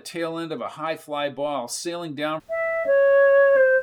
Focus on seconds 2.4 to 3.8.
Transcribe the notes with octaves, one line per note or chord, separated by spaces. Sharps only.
E5
C#5
C5